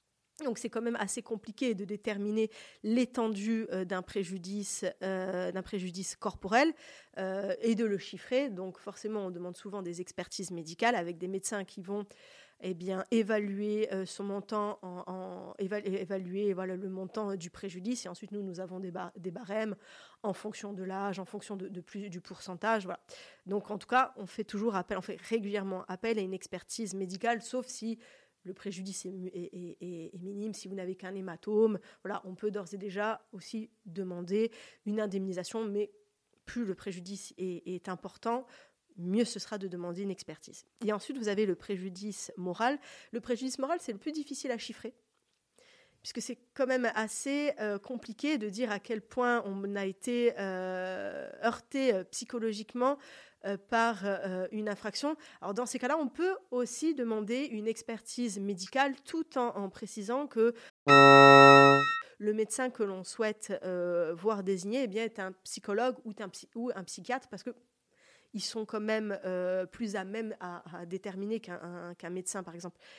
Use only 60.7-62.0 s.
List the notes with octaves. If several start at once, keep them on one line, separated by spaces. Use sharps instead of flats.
C#3 E6 A#6